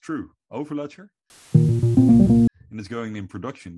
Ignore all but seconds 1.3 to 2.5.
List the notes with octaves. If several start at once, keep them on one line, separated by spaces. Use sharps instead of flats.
A#2 D#3
A#2
A#2
A#2 C4
C2 A#3
G3
A#2 A#3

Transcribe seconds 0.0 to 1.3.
True. Overledger.